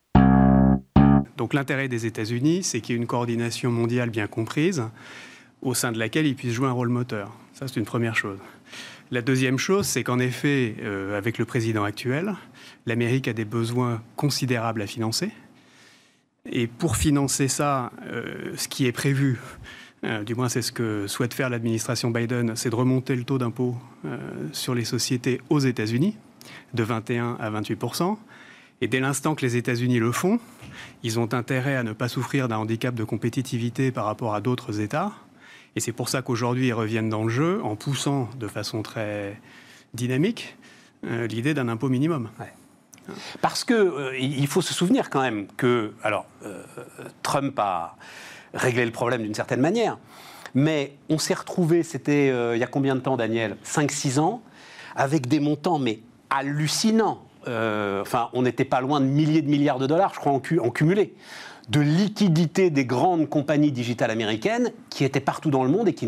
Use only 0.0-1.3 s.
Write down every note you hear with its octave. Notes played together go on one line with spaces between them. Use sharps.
C2
C#2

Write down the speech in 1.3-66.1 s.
Donc l'intérêt des États-Unis, c'est qu'il y ait une coordination mondiale bien comprise, au sein de laquelle ils puissent jouer un rôle moteur. Ça, c'est une première chose. La deuxième chose, c'est qu'en effet, euh, avec le président actuel, l'Amérique a des besoins considérables à financer. Et pour financer ça, euh, ce qui est prévu, euh, du moins c'est ce que souhaite faire l'administration Biden, c'est de remonter le taux d'impôt sur les sociétés aux États-Unis de 21 à 28 et dès l'instant que les États-Unis le font, ils ont intérêt à ne pas souffrir d'un handicap de compétitivité par rapport à d'autres États. Et c'est pour ça qu'aujourd'hui, ils reviennent dans le jeu en poussant de façon très dynamique l'idée d'un impôt minimum. Parce que euh, il faut se souvenir quand même que, alors, euh, Trump a réglé le problème d'une certaine manière, mais on s'est retrouvé, c'était euh, il y a combien de temps, Daniel? 5-6 ans, avec des montants, mais hallucinants. Enfin, on n'était pas loin de milliers de milliards de dollars, je crois, en cumulé de liquidité des grandes compagnies digitales américaines qui étaient partout dans le monde et qui